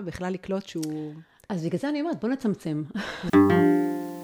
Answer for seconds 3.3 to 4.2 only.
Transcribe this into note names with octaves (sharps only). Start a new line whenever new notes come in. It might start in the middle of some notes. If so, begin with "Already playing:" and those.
G2
F3